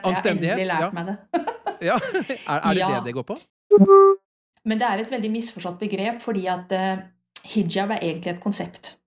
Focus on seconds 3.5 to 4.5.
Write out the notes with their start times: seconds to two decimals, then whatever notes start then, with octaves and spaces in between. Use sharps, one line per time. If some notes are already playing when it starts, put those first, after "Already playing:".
3.71 G#4
3.79 G3
3.87 G4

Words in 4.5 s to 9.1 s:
Men det er et veldig misforstått begrep, fordi at uh, hijab er egentlig et konsept.